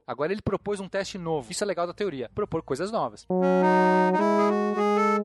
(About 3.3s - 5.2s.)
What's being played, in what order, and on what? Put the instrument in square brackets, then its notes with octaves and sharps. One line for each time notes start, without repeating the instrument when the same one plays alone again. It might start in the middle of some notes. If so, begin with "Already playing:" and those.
Already playing: [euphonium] F#3
[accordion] C#4
D#4
D#4
[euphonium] G#3 [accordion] E4
[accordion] G#4
F#4
[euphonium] G#3 [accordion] G#4
[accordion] A4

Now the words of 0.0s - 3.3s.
Agora ele propôs um teste novo. Isso é legal da teoria. Propor coisas novas.